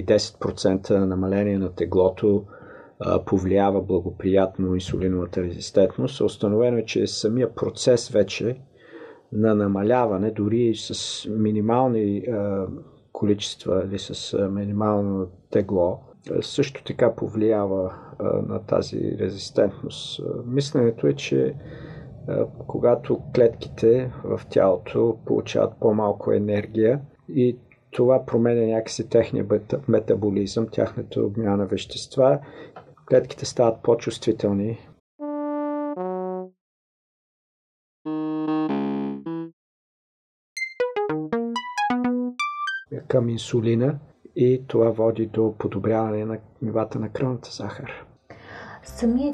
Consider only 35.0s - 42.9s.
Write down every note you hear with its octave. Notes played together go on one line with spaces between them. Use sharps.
D4
F#3
D#3
D#3
C#2
E3
C7
B4
G#4
D#3
A#3
B5
G#5
B3
B3
D6
G6